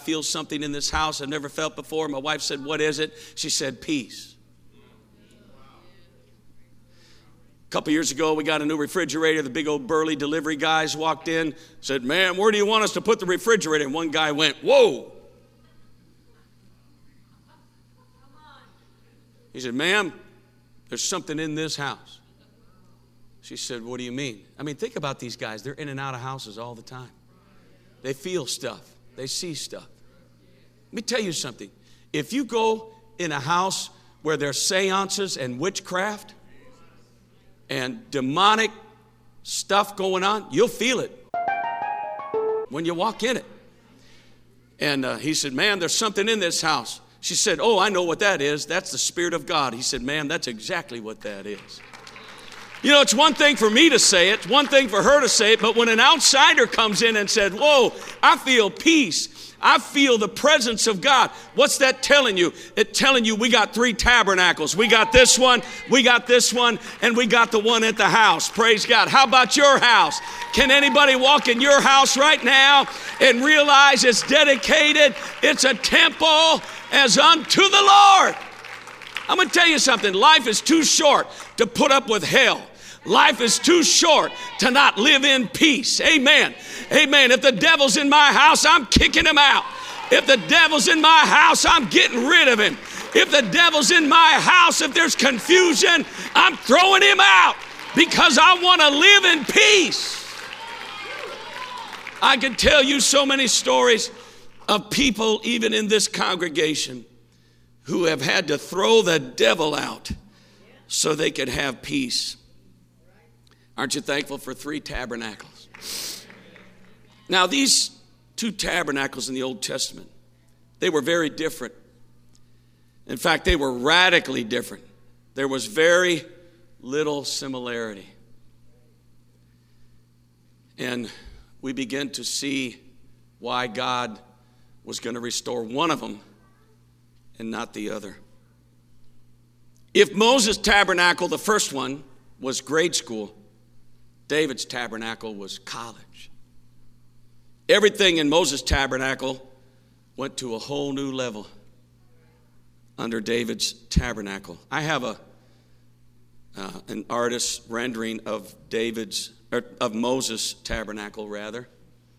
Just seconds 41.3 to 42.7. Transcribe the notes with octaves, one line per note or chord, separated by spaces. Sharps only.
F5
G5
A#5
G#5
D#5
C#6
A4
A5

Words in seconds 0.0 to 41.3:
feel something in this house I've never felt before. My wife said, What is it? She said, Peace. A couple years ago, we got a new refrigerator. The big old burly delivery guys walked in, said, Ma'am, where do you want us to put the refrigerator?" And one guy went, "Whoa!" He said, "Ma'am, there's something in this house." She said, "What do you mean?" I mean, think about these guys. They're in and out of houses all the time. They feel stuff. They see stuff. Let me tell you something. If you go in a house where there's seances and witchcraft, and demonic stuff going on, you'll feel it